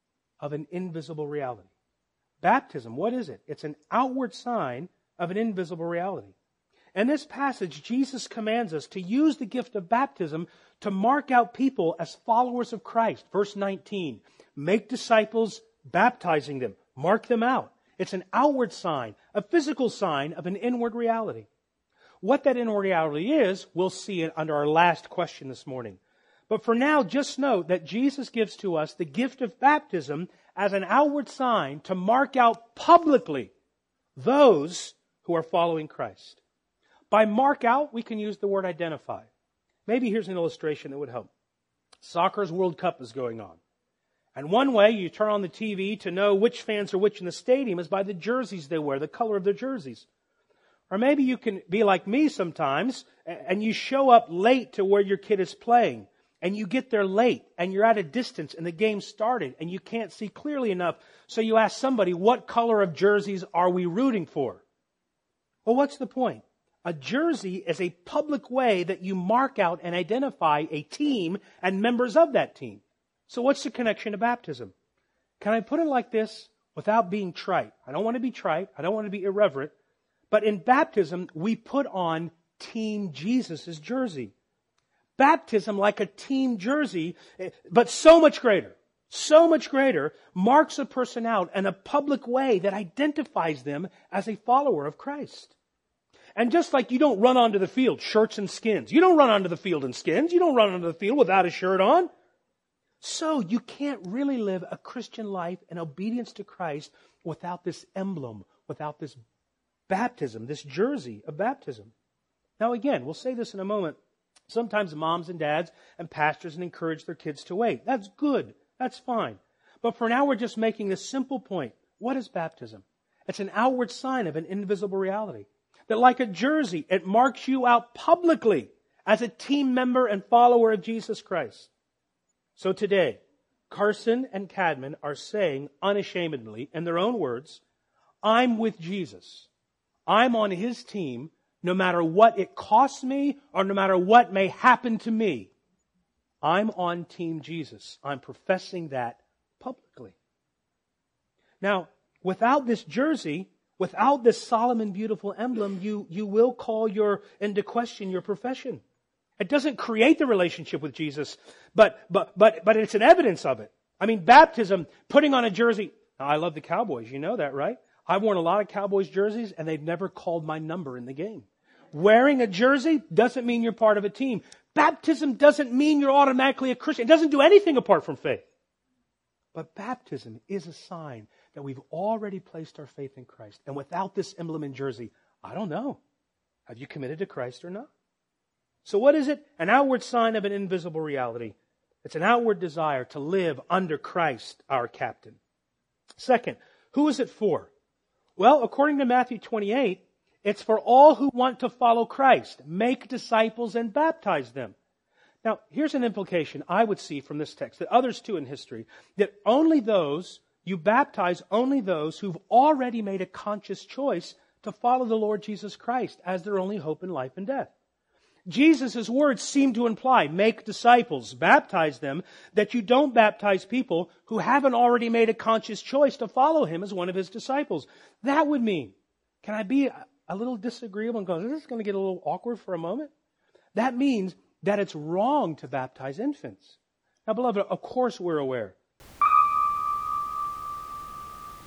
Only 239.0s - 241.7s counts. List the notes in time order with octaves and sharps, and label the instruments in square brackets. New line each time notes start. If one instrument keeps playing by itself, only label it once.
[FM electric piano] D6 D#6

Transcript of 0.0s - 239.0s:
of an invisible reality. Baptism, what is it? It's an outward sign of an invisible reality. In this passage, Jesus commands us to use the gift of baptism to mark out people as followers of Christ. Verse 19, make disciples, baptizing them. Mark them out. It's an outward sign, a physical sign of an inward reality. What that inward reality is, we'll see it under our last question this morning. But for now, just note that Jesus gives to us the gift of baptism as an outward sign to mark out publicly those who are following Christ. By mark out, we can use the word identify. Maybe here's an illustration that would help. Soccer's World Cup is going on. And one way you turn on the TV to know which fans are which in the stadium is by the jerseys they wear, the color of their jerseys. Or maybe you can be like me sometimes and you show up late to where your kid is playing and you get there late and you're at a distance and the game started and you can't see clearly enough. So you ask somebody, what color of jerseys are we rooting for? Well, what's the point? A jersey is a public way that you mark out and identify a team and members of that team. So what's the connection to baptism? Can I put it like this without being trite? I don't want to be trite. I don't want to be irreverent. But in baptism, we put on Team Jesus' jersey. Baptism like a team jersey, eh, but so much greater. so much greater, marks a person out in a public way that identifies them as a follower of Christ. And just like you don't run onto the field, shirts and skins. You don't run onto the field in skins. You don't run onto the field without a shirt on. So you can't really live a Christian life in obedience to Christ without this emblem, without this baptism, this jersey of baptism. Now again, we'll say this in a moment. Sometimes moms and dads and pastors encourage their kids to wait. That's good. That's fine. But for now, we're just making this simple point. What is baptism? It's an outward sign of an invisible reality. That like a jersey, it marks you out publicly as a team member and follower of Jesus Christ. So today, Carson and Cadman are saying unashamedly, in their own words, I'm with Jesus. I'm on his team no matter what it costs me or no matter what may happen to me. I'm on Team Jesus. I'm professing that publicly. Now, without this jersey, without this solemn and beautiful emblem, you, you will call your, into question your profession. It doesn't create the relationship with Jesus, but, but, but, but it's an evidence of it. I mean, baptism, putting on a jersey. I love the Cowboys. You know that, right? I've worn a lot of Cowboys jerseys and they've never called my number in the game. Wearing a jersey doesn't mean you're part of a team. Baptism doesn't mean you're automatically a Christian. It doesn't do anything apart from faith. But baptism is a sign that we've already placed our faith in Christ. And without this emblem in jersey, I don't know. Have you committed to Christ or not? So what is it? An outward sign of an invisible reality. It's an outward desire to live under Christ, our captain. Second, who is it for? Well, according to Matthew 28, it's for all who want to follow Christ. Make disciples and baptize them. Now, here's an implication I would see from this text, that others too in history, that only those, you baptize only those who've already made a conscious choice to follow the Lord Jesus Christ as their only hope in life and death. Jesus' words seem to imply, make disciples, baptize them, that you don't baptize people who haven't already made a conscious choice to follow him as one of his disciples. That would mean, can I be a little disagreeable and go, this is going to get a little awkward for a moment? That means that it's wrong to baptize infants. Now, beloved, of course we're aware